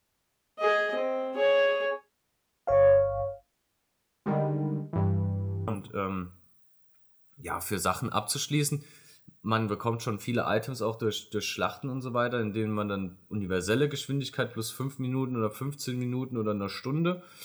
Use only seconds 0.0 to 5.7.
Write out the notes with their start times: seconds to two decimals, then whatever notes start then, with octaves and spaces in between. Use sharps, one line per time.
0.59 G#4 D#5
0.94 C4
1.35 G#4 C#5
2.67 G1 C#5 F5
4.26 D3 D#3 G3 G#3
4.93 G2 E3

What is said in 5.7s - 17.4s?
Und ähm, ja, für Sachen abzuschließen, man bekommt schon viele Items auch durch, durch Schlachten und so weiter, in denen man dann universelle Geschwindigkeit plus 5 Minuten oder 15 Minuten oder eine Stunde.